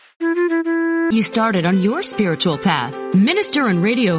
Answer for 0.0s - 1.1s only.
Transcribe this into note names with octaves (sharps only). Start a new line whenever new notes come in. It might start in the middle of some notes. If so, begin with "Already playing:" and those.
E4
F4
E4
E4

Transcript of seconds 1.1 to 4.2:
you started on your spiritual path? Minister and radio